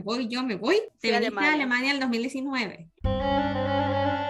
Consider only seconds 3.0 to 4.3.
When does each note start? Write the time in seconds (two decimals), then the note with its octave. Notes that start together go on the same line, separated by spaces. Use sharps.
3.04 G2 C4
3.21 C#4
3.38 D4
3.55 C4
3.67 C#4
3.79 D4
3.87 C4
3.92 C#4
4.05 D4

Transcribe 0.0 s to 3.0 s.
voy, yo me voy. Te viniste a Alemania el 2019.